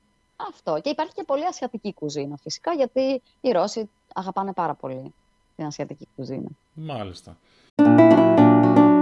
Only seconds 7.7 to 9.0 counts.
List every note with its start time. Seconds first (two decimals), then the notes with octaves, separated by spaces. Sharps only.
7.79 D4
7.85 A#2
7.98 E4
8.11 F#3 D4
8.17 E4
8.37 A#2 D4
8.63 F#3
8.76 D4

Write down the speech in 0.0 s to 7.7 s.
Αυτό. Και υπάρχει και πολύ ασιατική κουζίνα φυσικά, γιατί οι Ρώσοι αγαπάνε πάρα πολύ την ασιατική κουζίνα. Μάλιστα.